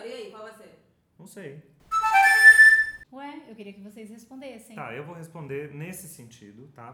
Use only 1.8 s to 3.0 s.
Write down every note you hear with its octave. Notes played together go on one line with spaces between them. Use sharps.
E6
A5
G5
A6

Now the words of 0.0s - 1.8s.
E aí, qual vai ser? Não sei.